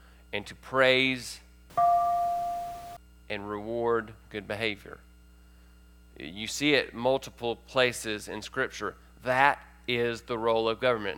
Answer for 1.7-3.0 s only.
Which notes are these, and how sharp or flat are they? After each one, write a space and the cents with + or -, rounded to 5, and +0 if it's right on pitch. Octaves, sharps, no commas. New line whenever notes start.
F5 +0 D6 +0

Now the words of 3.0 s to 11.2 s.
and reward good behavior. You see it multiple places in Scripture. That is the role of government.